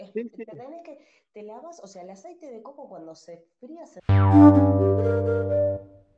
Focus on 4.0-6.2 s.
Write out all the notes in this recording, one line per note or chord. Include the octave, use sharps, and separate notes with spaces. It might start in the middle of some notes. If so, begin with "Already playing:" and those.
G2
D4
C#4
G4
A4
A#4
A#4
D5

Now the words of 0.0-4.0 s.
Es- Sí, sí. te tenés que, te lavas, o sea, el aceite de coco cuando se fría se